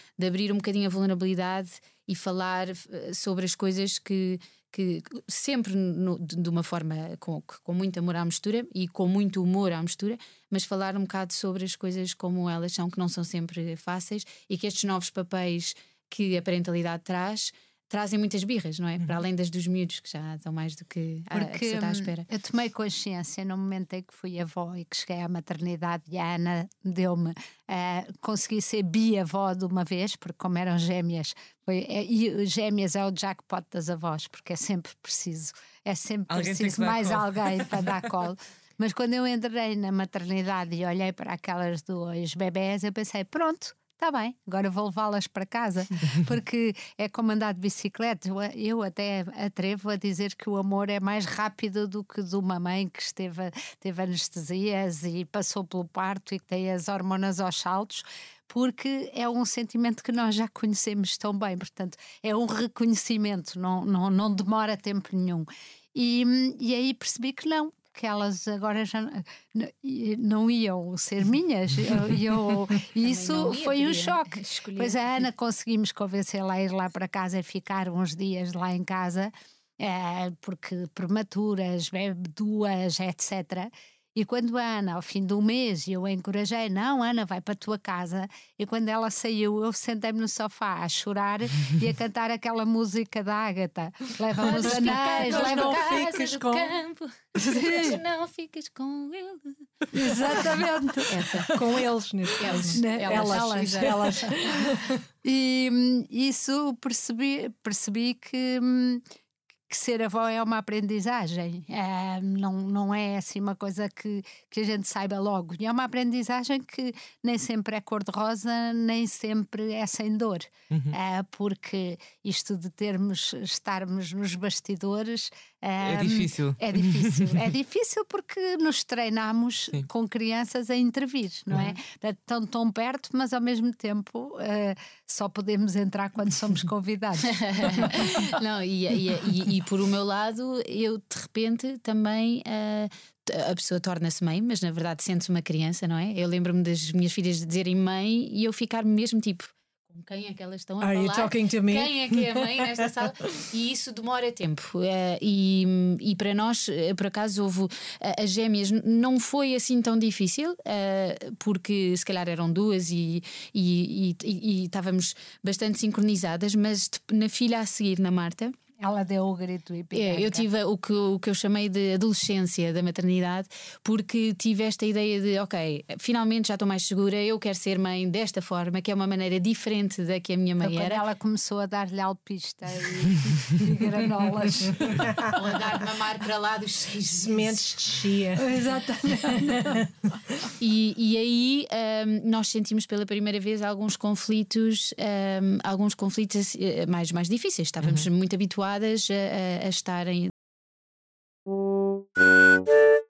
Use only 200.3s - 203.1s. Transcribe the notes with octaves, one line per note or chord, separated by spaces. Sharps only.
G3
F#2 F#6
A4 D5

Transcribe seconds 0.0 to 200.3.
de, abrir um bocadinho a vulnerabilidade e falar eh, sobre as coisas que, que sempre no, de uma forma com, com muito amor à mistura e com muito humor à mistura, mas falar um bocado sobre as coisas como elas são, que não são sempre fáceis e que estes novos papéis que a parentalidade traz trazem muitas birras, não é? Uhum. Para além das dos miúdos, que já estão mais do que, a, Porque, que está à hum, espera. Eu tomei consciência no momento em que fui avó e que cheguei à maternidade e a Ana deu-me, uh, consegui ser bi-avó de uma vez, porque como eram gêmeas, foi, é, e gêmeas é o jackpot das avós, porque é sempre preciso, é sempre alguém preciso mais alguém para dar colo. Mas quando eu entrei na maternidade e olhei para aquelas duas bebés, eu pensei, pronto, está bem, agora vou levá-las para casa, porque é como andar de bicicleta. Eu até atrevo a dizer que o amor é mais rápido do que de uma mãe que esteve, teve anestesias e passou pelo parto e que tem as hormonas aos saltos porque é um sentimento que nós já conhecemos tão bem, portanto, é um reconhecimento, não, não, não demora tempo nenhum. E, e aí percebi que não, que elas agora já não iam ser minhas. Eu, eu isso foi um choque. Escolher. Pois a Ana conseguimos convencê-la a ir lá para casa e ficar uns dias lá em casa, é, porque prematuras, bebe duas, etc. E quando a Ana, ao fim do mês, eu a encorajei, não, Ana, vai para a tua casa. E quando ela saiu, eu sentei-me no sofá a chorar e a cantar aquela música da Ágata. Leva-me os anéis, leva não fiques com... campo, não fiques com ele. Exatamente. Essa. Com eles, neste caso. Elas. Elas. elas. elas. e hum, isso percebi, percebi que hum, que ser avó é uma aprendizagem, é, não, não é assim uma coisa que, que a gente saiba logo. E é uma aprendizagem que nem sempre é cor-de-rosa, nem sempre é sem dor, uhum. é, porque isto de termos, estarmos nos bastidores. É, é difícil. É difícil. é difícil porque nos treinamos Sim. com crianças a intervir, não é? uhum. é? Estão tão perto, mas ao mesmo tempo uh, só podemos entrar quando somos convidados. não, e, e, e por o meu lado, eu de repente também. Uh, a pessoa torna-se mãe, mas na verdade sente-se uma criança, não é? Eu lembro-me das minhas filhas dizerem mãe e eu ficar mesmo tipo, com quem é que elas estão a Are falar? talking to me? Quem é que é a mãe nesta sala? E isso demora tempo. Uh, e, e para nós, eh, por acaso, houve uh, as gêmeas, não foi assim tão difícil, uh, porque se calhar eram duas e, e, e, e estávamos bastante sincronizadas, mas na filha a seguir, na Marta, ela deu o grito e É, eu tive o que, o que eu chamei de adolescência da maternidade, porque tive esta ideia de, ok, finalmente já estou mais segura, eu quero ser mãe desta forma, que é uma maneira diferente da que a minha mãe era. ela começou a dar-lhe alpista e, e granolas. Ou a dar mamar para lá dos sementes de chia. Exatamente. e, e aí um, nós sentimos pela primeira vez alguns conflitos, um, alguns conflitos eh, mais, mais difíceis. Estávamos uhum. muito habituados habituadas a, a, estarem